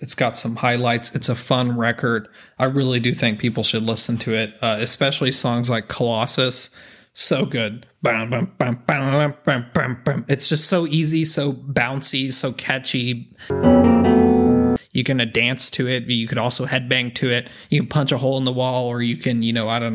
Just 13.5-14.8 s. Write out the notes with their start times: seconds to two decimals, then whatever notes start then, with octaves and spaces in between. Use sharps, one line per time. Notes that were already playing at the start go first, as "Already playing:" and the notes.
Already playing: F#2 C#3
13.63 F2 B3 C#4
13.84 A#3 C4
14.04 F#3 A3 B3
14.46 B2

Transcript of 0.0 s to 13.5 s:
It's got some highlights. It's a fun record. I really do think people should listen to it, uh, especially songs like Colossus so good. It's just so easy, so bouncy, so catchy.